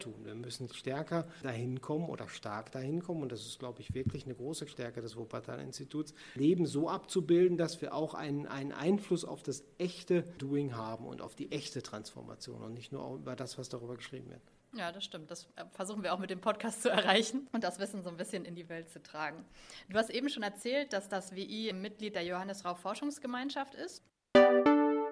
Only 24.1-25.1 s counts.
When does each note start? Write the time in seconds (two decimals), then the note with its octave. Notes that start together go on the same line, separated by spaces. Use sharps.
24.35 B3 G4 D5
24.66 D4 A4